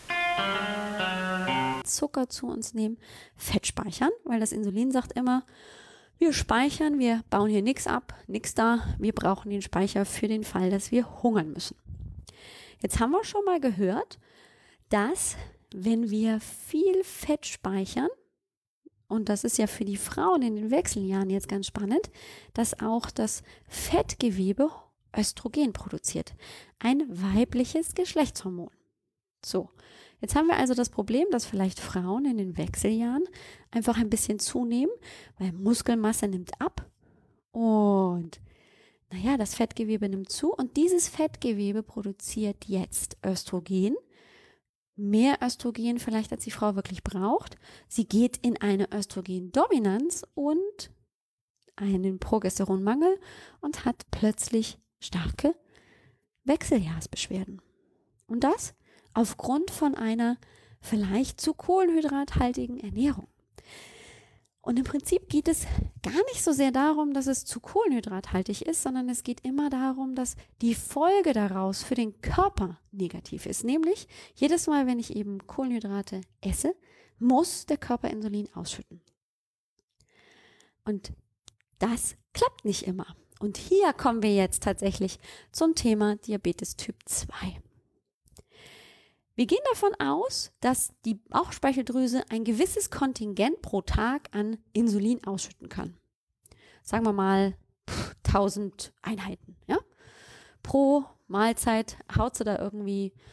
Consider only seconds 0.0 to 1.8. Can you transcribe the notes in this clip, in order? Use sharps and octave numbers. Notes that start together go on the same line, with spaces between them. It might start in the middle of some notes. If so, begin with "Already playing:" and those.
F4
G3
G#3
F#3
C3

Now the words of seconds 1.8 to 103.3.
Zucker zu uns nehmen, Fett speichern, weil das Insulin sagt immer, wir speichern, wir bauen hier nichts ab, nichts da, wir brauchen den Speicher für den Fall, dass wir hungern müssen. Jetzt haben wir schon mal gehört, dass wenn wir viel Fett speichern, und das ist ja für die Frauen in den Wechseljahren jetzt ganz spannend, dass auch das Fettgewebe Östrogen produziert. Ein weibliches Geschlechtshormon. So, jetzt haben wir also das Problem, dass vielleicht Frauen in den Wechseljahren einfach ein bisschen zunehmen, weil Muskelmasse nimmt ab und naja, das Fettgewebe nimmt zu und dieses Fettgewebe produziert jetzt Östrogen, mehr Östrogen vielleicht, als die Frau wirklich braucht. Sie geht in eine Östrogendominanz und einen Progesteronmangel und hat plötzlich starke Wechseljahrsbeschwerden. Und das aufgrund von einer vielleicht zu kohlenhydrathaltigen Ernährung. Und im Prinzip geht es gar nicht so sehr darum, dass es zu kohlenhydrathaltig ist, sondern es geht immer darum, dass die Folge daraus für den Körper negativ ist. Nämlich jedes Mal, wenn ich eben Kohlenhydrate esse, muss der Körper Insulin ausschütten. Und das klappt nicht immer. Und hier kommen wir jetzt tatsächlich zum Thema Diabetes Typ 2. Wir gehen davon aus, dass die Bauchspeicheldrüse ein gewisses Kontingent pro Tag an Insulin ausschütten kann. Sagen wir mal 1000 Einheiten, ja? Pro Mahlzeit haut sie da irgendwie